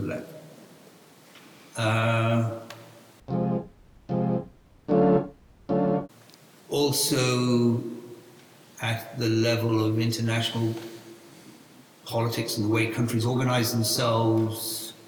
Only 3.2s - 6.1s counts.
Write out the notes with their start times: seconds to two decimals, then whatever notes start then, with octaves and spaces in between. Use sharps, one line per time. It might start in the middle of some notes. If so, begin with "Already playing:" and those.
3.28 C3 F3 G#3
4.09 C3 F3 G#3
4.88 D3 F#3 A3 C#4 F4
5.69 D3 F#3 A3 C#4 F4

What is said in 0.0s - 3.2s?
left. Uh,